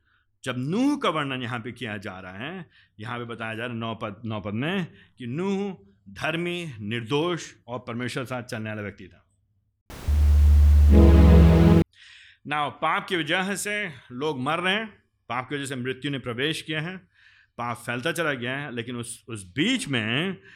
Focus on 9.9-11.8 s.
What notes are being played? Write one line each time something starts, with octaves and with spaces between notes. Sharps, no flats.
D2
F#2 E3 G#3